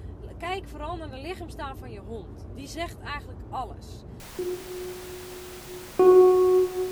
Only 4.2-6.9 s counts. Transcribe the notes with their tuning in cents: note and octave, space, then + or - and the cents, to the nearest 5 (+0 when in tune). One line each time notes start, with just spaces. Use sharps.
F#4 -30
F#4 -10